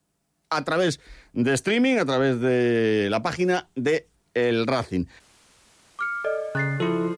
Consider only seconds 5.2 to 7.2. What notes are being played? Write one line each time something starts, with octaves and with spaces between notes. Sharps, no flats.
D6 F6 C#7
A4 D5 D#5
C#3 F#6 A6 C7
F3 E4 A4